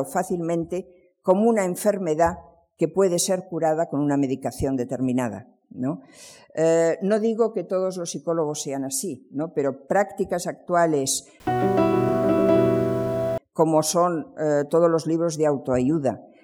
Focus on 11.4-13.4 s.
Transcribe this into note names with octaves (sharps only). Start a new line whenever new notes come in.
B2 F#4
G3
G3 E4
B2
B2
G3
E4
G3
E4
B2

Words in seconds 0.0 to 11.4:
fácilmente como una enfermedad que puede ser curada con una medicación determinada. ¿no? Eh, no digo que todos los psicólogos sean así, ¿no? pero prácticas actuales